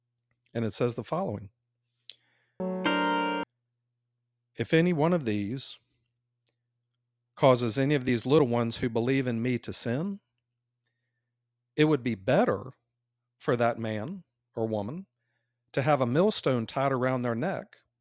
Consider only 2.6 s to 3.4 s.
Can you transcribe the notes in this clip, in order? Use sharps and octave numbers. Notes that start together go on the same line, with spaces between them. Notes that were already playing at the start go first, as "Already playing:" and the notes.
Already playing: F#3 A3
D4 A#4 C5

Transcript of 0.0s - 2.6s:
And it says the following